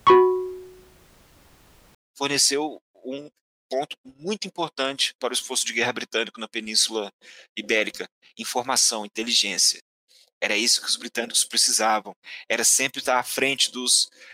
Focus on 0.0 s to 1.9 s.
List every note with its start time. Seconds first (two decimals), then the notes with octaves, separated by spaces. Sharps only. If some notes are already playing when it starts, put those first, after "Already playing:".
0.07 F#4 B5 C#6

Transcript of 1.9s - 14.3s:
forneceu um ponto muito importante para o esforço de guerra britânico na Península Ibérica: informação, inteligência. Era isso que os britânicos precisavam. Era sempre estar à frente dos,